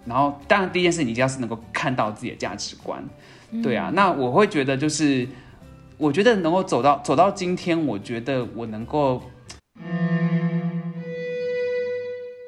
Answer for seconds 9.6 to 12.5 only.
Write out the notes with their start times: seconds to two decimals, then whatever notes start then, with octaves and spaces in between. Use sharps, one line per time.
9.78 E3 F3
10.98 B4